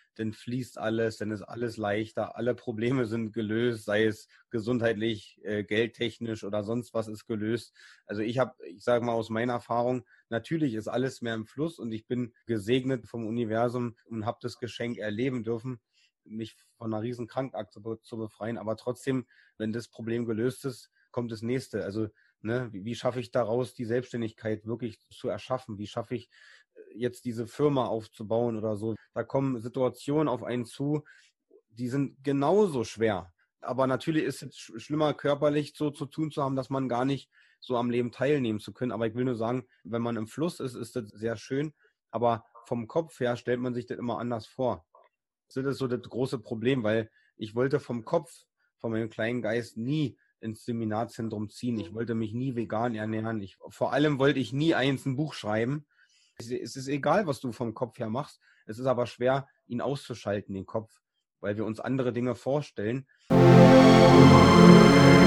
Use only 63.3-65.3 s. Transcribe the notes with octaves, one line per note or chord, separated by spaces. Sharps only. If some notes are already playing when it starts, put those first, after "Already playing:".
Already playing: C3 F3 A3 C4
C#6
F#2 C#3 F3 A3 C6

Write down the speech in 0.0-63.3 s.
dann fließt alles, dann ist alles leichter, alle Probleme sind gelöst, sei es gesundheitlich, äh, geldtechnisch oder sonst was ist gelöst. Also ich habe, ich sage mal aus meiner Erfahrung, natürlich ist alles mehr im Fluss und ich bin gesegnet vom Universum und habe das Geschenk erleben dürfen, mich von einer riesen Krankheit zu, zu befreien. Aber trotzdem, wenn das Problem gelöst ist, kommt das nächste. Also Ne? Wie, wie schaffe ich daraus, die Selbstständigkeit wirklich zu erschaffen? Wie schaffe ich äh, jetzt diese Firma aufzubauen oder so? Da kommen Situationen auf einen zu, die sind genauso schwer. Aber natürlich ist es schlimmer, körperlich so zu tun zu haben, dass man gar nicht so am Leben teilnehmen zu können. Aber ich will nur sagen, wenn man im Fluss ist, ist das sehr schön. Aber vom Kopf her stellt man sich das immer anders vor. Das ist so das große Problem, weil ich wollte vom Kopf, von meinem kleinen Geist nie ins Seminarzentrum ziehen. Ich wollte mich nie vegan ernähren. Ich, vor allem wollte ich nie eins ein Buch schreiben. Es, es ist egal, was du vom Kopf her machst. Es ist aber schwer, ihn auszuschalten, den Kopf, weil wir uns andere Dinge vorstellen,